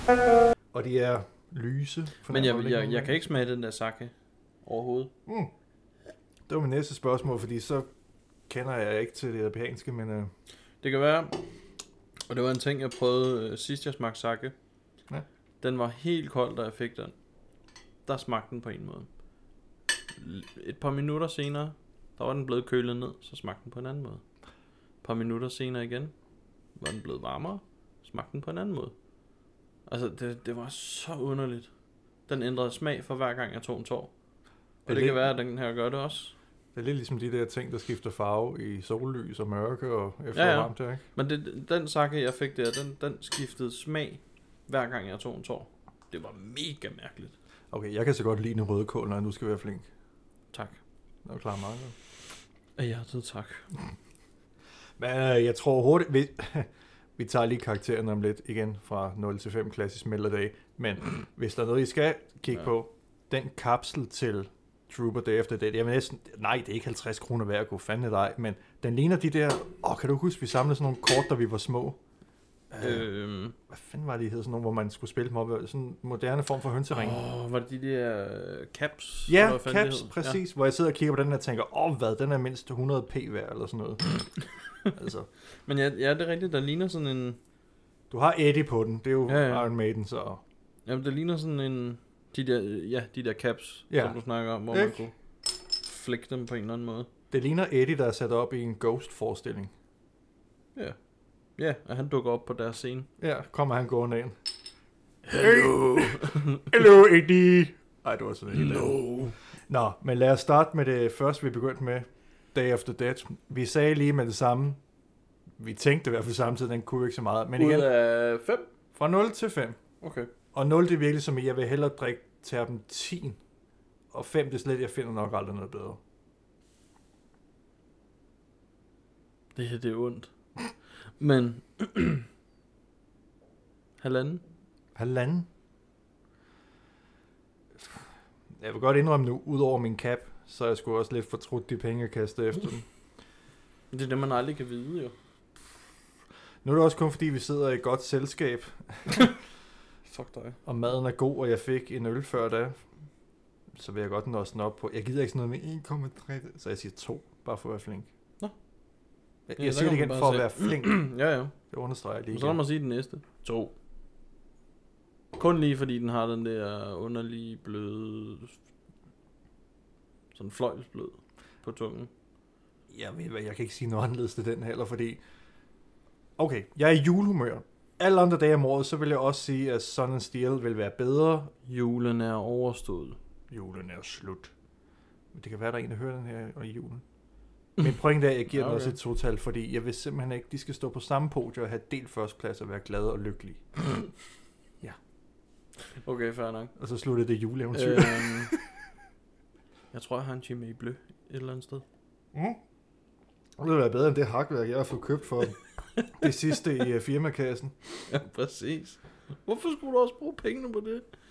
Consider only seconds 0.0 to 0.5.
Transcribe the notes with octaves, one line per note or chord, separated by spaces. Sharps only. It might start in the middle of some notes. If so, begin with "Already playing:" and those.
B3
A#3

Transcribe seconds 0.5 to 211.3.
Og de er lyse. Men jeg, jeg, jeg, kan ikke smage den der sake overhovedet. Mm. Det var mit næste spørgsmål, fordi så kender jeg ikke til det japanske, men øh, Det kan være, og det var en ting, jeg prøvede øh, sidst, jeg smagte sake. Ja. Den var helt kold, da jeg fik den. Der smagte den på en måde. Et par minutter senere, der var den blevet kølet ned, så smagte den på en anden måde. Et par minutter senere igen, var den blevet varmere, smagte den på en anden måde. Altså, det, det var så underligt. Den ændrede smag for hver gang, jeg tog en tår. Og det, det- kan være, at den her gør det også. det er lidt ligesom de der ting, der skifter farve i sollys og mørke og efter Ja, ja, ja. ja. varmt ikke? Men det, den sake, jeg fik der, den, den skiftede smag, hver gang jeg tog en tår. Det var mega mærkeligt. Okay, jeg kan så godt lide en rødkål, når jeg nu skal være flink. Tak. Det er klar meget. Af hjertet, tak. Men øh, jeg tror hurtigt, vi, vi tager lige karakteren om lidt igen fra 0 til 5 klassisk melderdag. Men hvis der er noget, I skal kigge Ja. på, den kapsel til Trooper Day After Day, vil næsten, nej, det er ikke 50 kroner værd at gå fandme dig, men den ligner de der, åh, kan du huske, vi samlede sådan nogle kort, da vi var små? Øh, Øhm, hvad fanden var det, de hed, sådan nogle, hvor man skulle spille dem op, sådan en moderne form for hønsering. åh, var det de der øh, caps? Ja, caps, præcis. Ja. Hvor jeg sidder og kigger på den og tænker, åh hvad, den er mindst 100 p værd, eller sådan noget. altså. Men ja, ja, det er rigtigt, der ligner sådan en... du har Eddie på den, det er jo Ja, ja. Iron Maiden, så... Jamen, det ligner sådan en... De der, ja, de der caps, Ja. som du snakker om, hvor man Ikke? kunne flække dem på en eller anden måde. Det ligner Eddie, der er sat op i en Ghost-forestilling. Ja. Ja, og han dukker op på deres scene. Ja, kommer han gående ind. Hello! Hello, Eddie! Ej, det var sådan helt no! andet. Nå, men lad os starte med det første, vi begyndte med. Day After Dead. Vi sagde lige med det samme. Vi tænkte i hvert fald samtidig, den kunne ikke så meget. Men Ud igen, af fem? fra 0 til 5. Okay. Og 0 det er virkelig som i, jeg vil hellere drikke terpentin. Og 5 det er slet, jeg finder nok aldrig noget bedre. Det her, det er ondt. Men... Halvanden? Halvanden. Jeg vil godt indrømme nu, ud over min cap, så er jeg sgu også lidt fortrudt de penge, jeg kastede efter dem. Det er det, man aldrig kan vide, jo. Nu er det også kun fordi, vi sidder i et godt selskab, Fuck dig. og maden er god, og jeg fik en øl før da. Så vil jeg godt nå sådan op på. Jeg gider ikke sådan noget med 1,3, så jeg siger 2, bare for at være flink. Nå. Jeg, Ja, jeg siger det igen for at være flink. ja, ja. Det understreger lige Og så lad mig sige den næste. To. Kun lige fordi den har den der underlige bløde... Sådan fløjlsblød på tungen. Jeg ved hvad, jeg kan ikke sige noget anderledes til den heller, fordi... Okay, jeg er i julehumør. Alle andre dage om året, så vil jeg også sige, at Sun and Steel vil være bedre. Julen er overstået. Julen er slut. Men det kan være, der er en, der hører den her i julen. Min pointe er, at jeg giver okay. den også et total, fordi jeg vil simpelthen ikke, de skal stå på samme podium og have delt førsteplads og være glade og lykkelige. Okay, fair nok. Og så sluttede det juleeventyr. Øh. Øhm, jeg tror, jeg har en Jimmy Blø et eller andet sted. Mm. Det ville være bedre end det hakværk, jeg har fået købt for det sidste i uh, firmakassen. Ja, præcis. Hvorfor skulle du også bruge pengene på det?